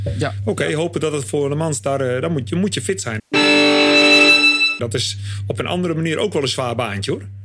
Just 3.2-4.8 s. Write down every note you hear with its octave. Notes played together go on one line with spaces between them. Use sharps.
D4 G4 A4 E6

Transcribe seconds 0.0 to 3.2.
ja. oké, okay, hopen dat het voor de Mans daar, daar moet je, moet je fit zijn.